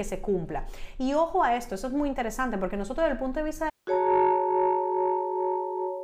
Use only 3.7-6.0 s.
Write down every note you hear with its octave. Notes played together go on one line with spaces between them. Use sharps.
F#4 G#4 C#5 A5 A#5